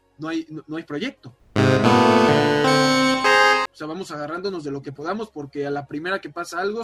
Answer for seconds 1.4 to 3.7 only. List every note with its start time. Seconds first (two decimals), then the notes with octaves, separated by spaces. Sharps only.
1.56 G#2 C3
1.83 A#2 A3 B3
2.28 D3
2.64 C4 C#7
3.24 G#4 C5 A#5